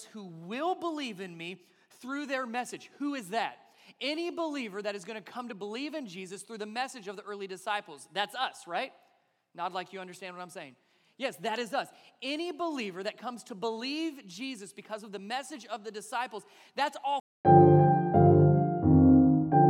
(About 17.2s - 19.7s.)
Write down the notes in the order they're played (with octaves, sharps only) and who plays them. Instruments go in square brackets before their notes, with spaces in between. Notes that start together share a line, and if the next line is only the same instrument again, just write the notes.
[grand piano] G2 D3 F3 G5
G5
G2 D3 F3 F5
F2 D#3
D3 F3 G5